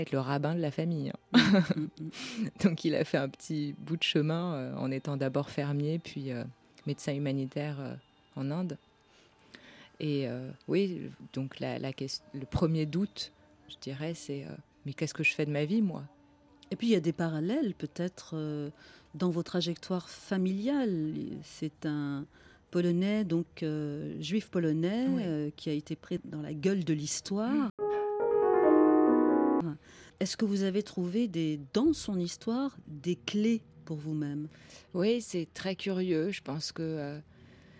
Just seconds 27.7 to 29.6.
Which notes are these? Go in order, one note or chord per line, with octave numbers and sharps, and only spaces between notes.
G#4
A#4
G#4
F#4
F4
D#4
F#4
B3
C#4